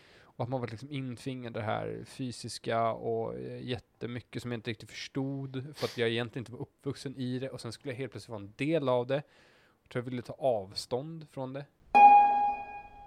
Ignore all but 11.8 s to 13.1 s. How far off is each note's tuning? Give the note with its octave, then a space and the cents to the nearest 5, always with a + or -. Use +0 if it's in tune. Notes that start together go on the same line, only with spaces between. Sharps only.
G#5 -25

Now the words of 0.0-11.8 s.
och att man var liksom intvingad det här fysiska och eh, jättemycket som jag inte riktigt förstod. För att jag egentligen inte var uppvuxen i det. Och sen skulle jag helt plötsligt vara en del av det. Jag tror jag ville ta avstånd från det.